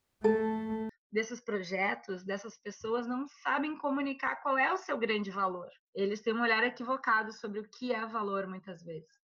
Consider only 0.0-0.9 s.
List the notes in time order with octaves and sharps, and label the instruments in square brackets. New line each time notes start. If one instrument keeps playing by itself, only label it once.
[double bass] A3 [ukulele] A4